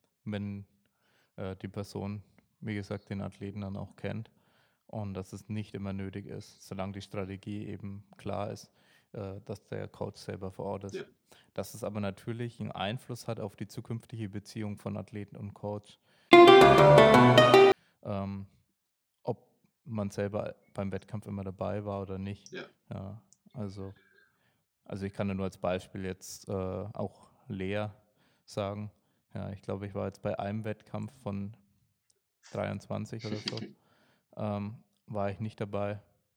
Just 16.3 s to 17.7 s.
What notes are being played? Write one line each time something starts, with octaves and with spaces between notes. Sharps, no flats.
F4
G4
C#2
D2
A3
B2
D#5
G4